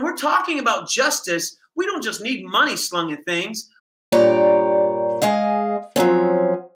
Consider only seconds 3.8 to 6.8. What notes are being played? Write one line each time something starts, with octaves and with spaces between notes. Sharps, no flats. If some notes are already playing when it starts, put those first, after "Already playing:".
G2 A#2 G4 C#5 D5 A#5
G#3 G#4 D#5 F5
F3 F#3 C4 C#4